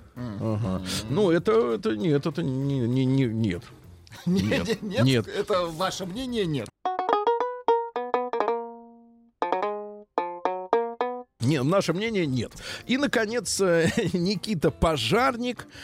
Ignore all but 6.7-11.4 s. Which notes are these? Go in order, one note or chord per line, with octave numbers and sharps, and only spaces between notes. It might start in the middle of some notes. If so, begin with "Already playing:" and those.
F#4
F#4
A#4
G#4
A#4
B4
A#4
B3
B3
A#3
G#3
A#3
F3
F#3
G#3
F3
F#3
A#3
B3